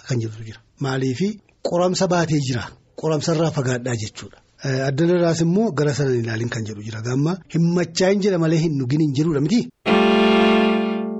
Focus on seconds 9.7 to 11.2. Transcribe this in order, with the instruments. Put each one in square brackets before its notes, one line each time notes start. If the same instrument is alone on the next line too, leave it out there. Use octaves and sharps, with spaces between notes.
[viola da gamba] G3 A3 F4